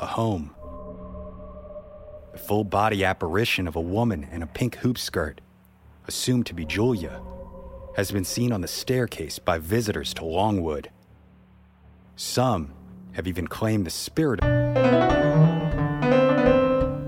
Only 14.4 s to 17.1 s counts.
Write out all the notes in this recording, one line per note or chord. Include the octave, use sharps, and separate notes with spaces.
B2 D4
C4
B3
E4
F#4
C#3 D4
D3
D#3
E3
D#3
C#3
D3
B3
C4
D4
B3
E3 C4
D#3
D3